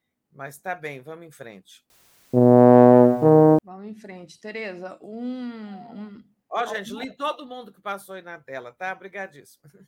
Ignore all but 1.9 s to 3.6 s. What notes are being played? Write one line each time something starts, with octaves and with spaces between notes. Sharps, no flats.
B2
D#3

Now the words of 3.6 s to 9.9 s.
Vamos em frente. Tereza, um. um... Ó, gente, li todo mundo que passou aí na tela, tá? Obrigadíssimo.